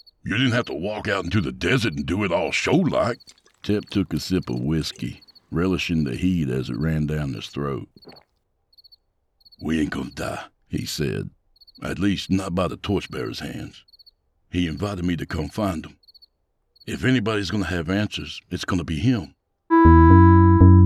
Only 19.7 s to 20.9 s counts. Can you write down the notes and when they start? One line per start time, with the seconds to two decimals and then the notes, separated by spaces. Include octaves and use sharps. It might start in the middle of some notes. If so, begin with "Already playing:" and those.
Already playing: E4
19.85 E2
20.10 F#2
20.61 F#2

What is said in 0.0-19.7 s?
You didn't have to walk out into the desert and do it all show like. Tep took a sip of whiskey, relishing the heat as it ran down his throat. We ain't gonna die, he said. At least not by the torchbearer's hands. He invited me to come find him. If anybody's gonna have answers, it's gonna be him.